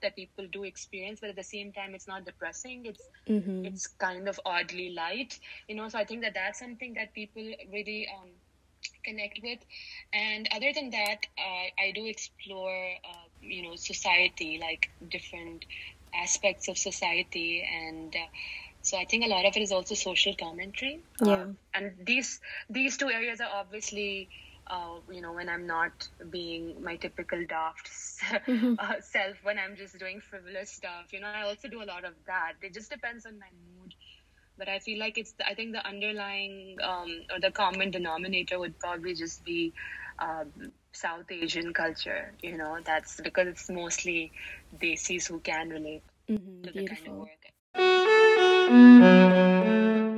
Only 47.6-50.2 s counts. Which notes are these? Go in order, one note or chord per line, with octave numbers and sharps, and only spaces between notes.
F#4
A4
F#4
B3
F#3
F#3
A3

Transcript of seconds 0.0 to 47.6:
that people do experience but at the same time it's not depressing. It's Mm-hmm. it's kind of oddly light you know so i think that that's something that people really um connect with. And other than that uh, i do explore uh, you know society like different aspects of society and uh, so I think a lot of it is also social commentary. Yeah. Uh, and these these two areas are obviously, uh, you know, when I'm not being my typical daft uh, self, when I'm just doing frivolous stuff. You know, I also do a lot of that. It just depends on my mood. But I feel like it's. I think the underlying um, or the common denominator would probably just be um, South Asian culture. You know, that's because it's mostly Desis who can relate Mm-hmm. to the kind of work